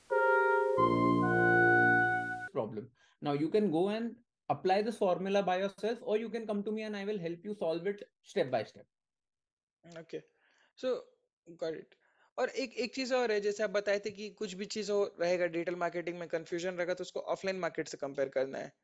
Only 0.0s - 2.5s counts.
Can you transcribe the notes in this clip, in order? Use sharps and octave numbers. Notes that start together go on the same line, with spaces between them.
G4 G#4 A#4 C5
A#1 C6
F#5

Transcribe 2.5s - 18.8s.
problem. Now you can go and apply this formula by yourself or you can come to me and I will help you solve it step by step. Okay. So got it. और एक एक चीज़ और है जैसे आप बताए थे कि कुछ भी चीज़ हो रहेगा डिजिटल मार्केटिंग में कंफ्यूजन रहेगा तो उसको ऑफलाइन मार्केट से कंपेयर करना है।